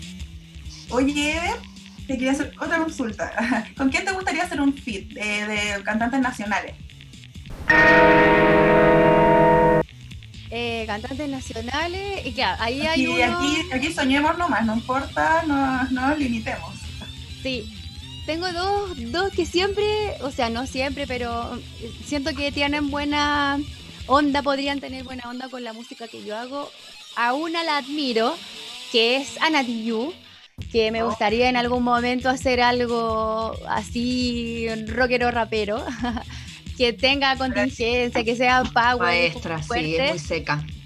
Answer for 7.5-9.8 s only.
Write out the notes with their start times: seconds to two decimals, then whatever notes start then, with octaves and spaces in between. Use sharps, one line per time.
7.70 D#3 E3 G#3 B4 D#5 A#5 A#6